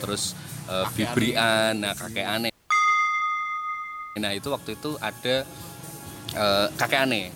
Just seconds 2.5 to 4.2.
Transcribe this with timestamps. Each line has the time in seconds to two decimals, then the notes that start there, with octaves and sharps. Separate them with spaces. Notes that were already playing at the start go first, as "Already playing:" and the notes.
2.70 D#6 C7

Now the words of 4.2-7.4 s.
Nah itu waktu itu ada eh, kakek aneh.